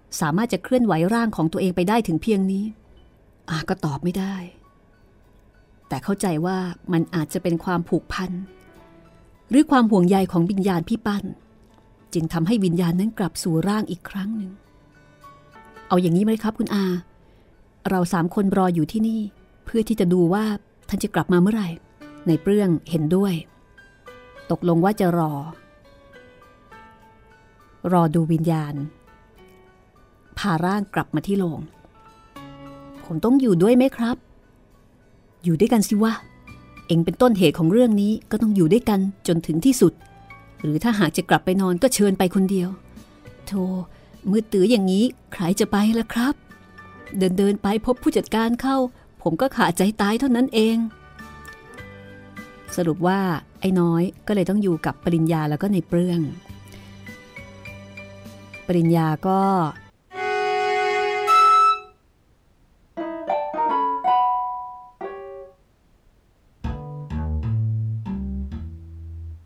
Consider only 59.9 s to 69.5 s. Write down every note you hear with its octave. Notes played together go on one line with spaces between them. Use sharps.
F#4 G#4
E6
D#4 E4
D5 G5 A5
D#4 A#4
C#4 A4 B5
F#5 B5
G4 C#5
D3 B3
D#2
A2
C#2 G3
E2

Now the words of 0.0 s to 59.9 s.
สามารถจะเคลื่อนไหวร่างของตัวเองไปได้ถึงเพียงนี้อาก็ตอบไม่ได้แต่เข้าใจว่ามันอาจจะเป็นความผูกพันหรือความห่วงใยของวิญญาณพี่ปั้นจึงทำให้วิญญาณนั้นกลับสู่ร่างอีกครั้งหนึ่งเอาอย่างนี้ไหมครับคุณอาเราสามคนรออยู่ที่นี่เพื่อที่จะดูว่าท่านจะกลับมาเมื่อไหร่ในเปรื่องเห็นด้วยตกลงว่าจะรอรอดูวิญญาณพาร่างกลับมาที่โรงผมต้องอยู่ด้วยไหมครับอยู่ด้วยกันสิวะเองเป็นต้นเหตุของเรื่องนี้ก็ต้องอยู่ด้วยกันจนถึงที่สุดหรือถ้าหากจะกลับไปนอนก็เชิญไปคนเดียวโธ่มือตื้ออย่างนี้ใครจะไปล่ะครับเดินเดินไปพบผู้จัดการเข้าผมก็ขาดใจตายเท่านั้นเองสรุปว่าไอ้น้อยก็เลยต้องอยู่กับปริญญาแล้วก็ในเปรื่องปริญญาก็